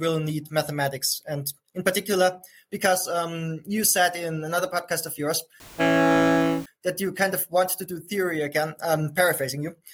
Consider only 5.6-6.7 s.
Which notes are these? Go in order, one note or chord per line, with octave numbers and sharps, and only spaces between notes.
E3 C#4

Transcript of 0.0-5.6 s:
will need mathematics. And in particular, because um, you said in another podcast of yours